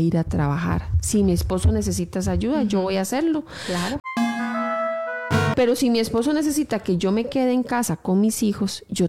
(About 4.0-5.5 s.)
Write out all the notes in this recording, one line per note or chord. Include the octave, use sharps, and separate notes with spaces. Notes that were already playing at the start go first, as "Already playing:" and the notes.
C6
A#3 G#5
B3
E5
B4
G2 D3 A3 A#4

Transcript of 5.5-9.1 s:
Pero si mi esposo necesita que yo me quede en casa con mis hijos, yo